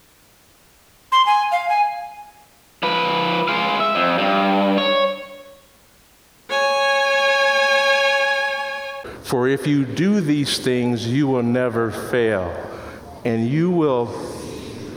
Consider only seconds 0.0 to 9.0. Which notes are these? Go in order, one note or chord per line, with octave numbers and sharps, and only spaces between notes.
C6
G#5
F5
G#5
F3 B4
G#3 F5
E5
F2
G2
C#5
C#5 G#5